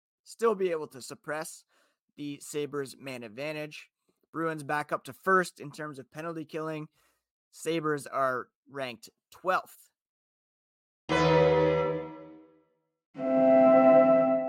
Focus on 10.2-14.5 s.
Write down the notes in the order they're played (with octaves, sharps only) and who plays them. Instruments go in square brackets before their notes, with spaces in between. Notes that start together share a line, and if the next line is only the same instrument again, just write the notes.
[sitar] D#2 B4
[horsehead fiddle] C4 E5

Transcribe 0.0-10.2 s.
still be able to suppress the Sabres man advantage. Bruins back up to first in terms of penalty killing. Sabres are ranked 12th.